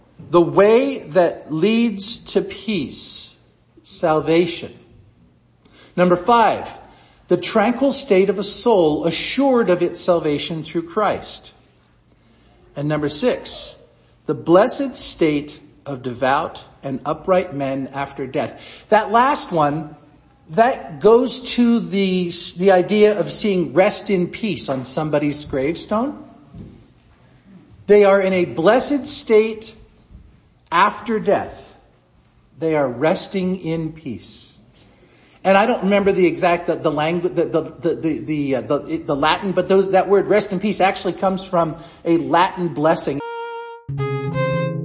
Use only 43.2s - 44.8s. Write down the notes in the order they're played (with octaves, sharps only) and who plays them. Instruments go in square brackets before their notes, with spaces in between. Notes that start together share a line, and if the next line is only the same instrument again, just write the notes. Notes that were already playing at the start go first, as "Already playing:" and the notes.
Already playing: [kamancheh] A#4
[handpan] C#3
[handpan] C3 [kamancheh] G#4
[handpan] E3
[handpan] C#3 [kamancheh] C5
[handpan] E3